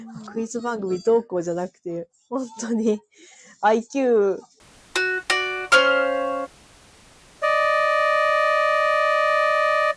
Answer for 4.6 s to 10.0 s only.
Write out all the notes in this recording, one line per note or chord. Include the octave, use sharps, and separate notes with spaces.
F#4
F#4 D5
C#4 C5 F5 F6
D5 D#5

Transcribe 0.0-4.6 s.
クイズ番組どうこうじゃなくて、本当に IQ